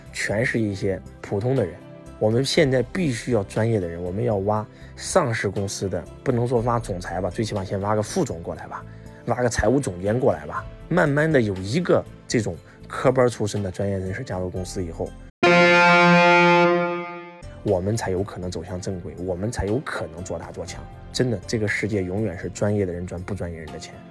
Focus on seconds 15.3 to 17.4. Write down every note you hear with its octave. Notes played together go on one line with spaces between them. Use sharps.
F4 C5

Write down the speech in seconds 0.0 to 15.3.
全是一些普通的人。我们现在必须要专业的人，我们要挖上市公司的，不能说挖总裁吧，最起码先挖个副总过来吧，挖个财务总监过来吧。慢慢的有一个这种科班出身的专业人士加入公司以后，